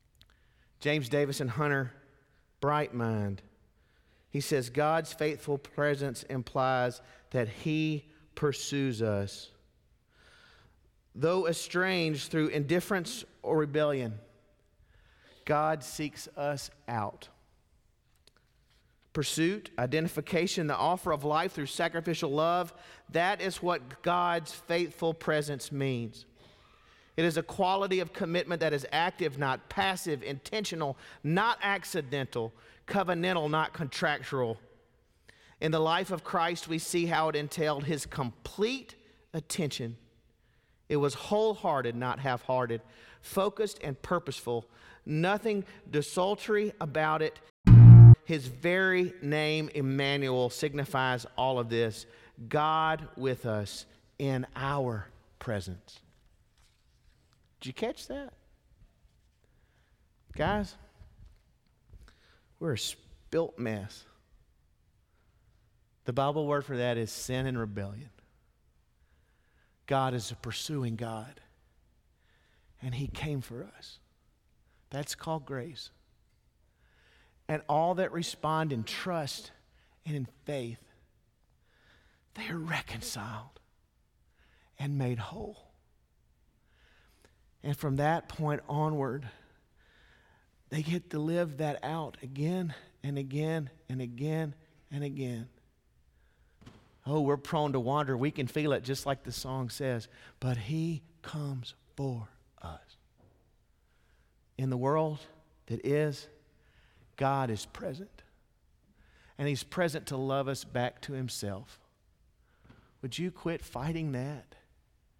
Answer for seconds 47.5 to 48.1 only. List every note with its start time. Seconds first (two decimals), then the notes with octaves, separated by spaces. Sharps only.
47.67 A#1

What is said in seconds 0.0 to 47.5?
James Davison Hunter, bright mind. He says, God's faithful presence implies that he pursues us. Though estranged through indifference or rebellion, God seeks us out. Pursuit, identification, the offer of life through sacrificial love, that is what God's faithful presence means. It is a quality of commitment that is active, not passive, intentional, not accidental, covenantal, not contractual in the life of Christ, we see how it entailed his complete attention. It was wholehearted, not half hearted, focused and purposeful. Nothing desultory about it.